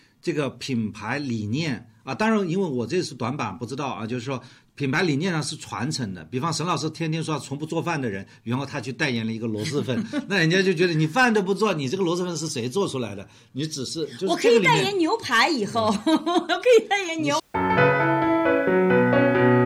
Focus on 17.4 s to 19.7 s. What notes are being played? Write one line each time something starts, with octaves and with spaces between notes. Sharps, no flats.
F#2 A4
A4
C#3 B4
E4 A4
E4
C#4 B4
F#3
B2 B4
C#4
B2